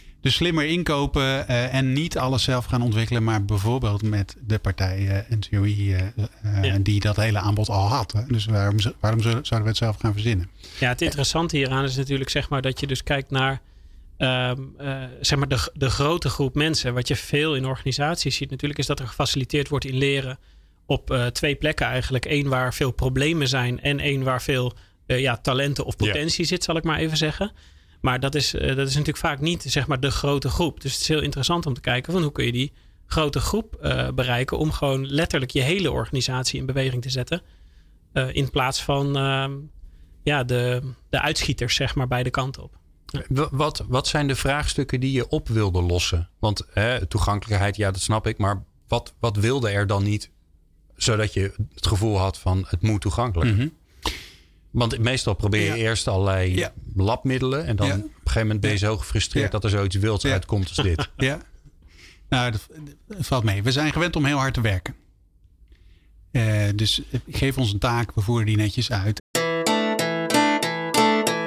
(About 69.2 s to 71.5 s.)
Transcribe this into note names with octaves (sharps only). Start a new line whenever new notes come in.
E3
A3 D4
E3
A3 D4
E3
A3 D4
E3